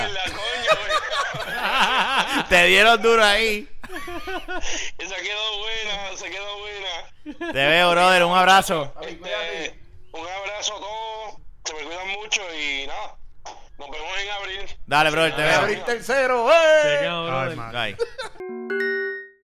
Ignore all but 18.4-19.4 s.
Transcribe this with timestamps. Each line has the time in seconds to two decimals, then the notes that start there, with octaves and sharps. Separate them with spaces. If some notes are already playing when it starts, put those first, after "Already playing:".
Already playing: F#4
18.49 A#3
18.70 G4 F#6
18.80 A#6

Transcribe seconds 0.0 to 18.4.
verdad, coño, Te dieron duro ahí. Esa quedó buena, se quedó buena. Te veo, brother. Un abrazo. Este, un abrazo a todos, se me cuidan mucho y nada, nos vemos en abril. Dale, brother, te Dale, veo. Abril tercero, ¡eh! Ay. Bye.